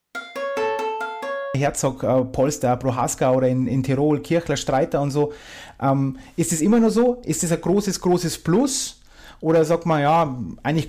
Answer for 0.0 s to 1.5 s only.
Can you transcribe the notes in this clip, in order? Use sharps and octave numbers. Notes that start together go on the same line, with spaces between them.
F5
C#5
A4
A4
F5
C#5